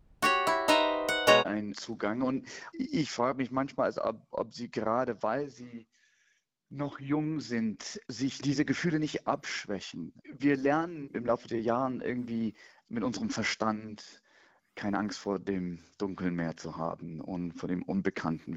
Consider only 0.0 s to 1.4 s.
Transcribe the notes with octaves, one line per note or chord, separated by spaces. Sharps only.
F#4 G4 C#5
E4
D#4 B4 C5 E5 A#5
F#5
B2 G#3 C#5 A#5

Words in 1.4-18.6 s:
einen Zugang. Und ich frage mich manchmal, ob, ob sie gerade, weil sie noch jung sind, sich diese Gefühle nicht abschwächen. Wir lernen im Laufe der Jahre irgendwie mit unserem Verstand keine Angst vor dem Dunkeln mehr zu haben und vor dem Unbekannten.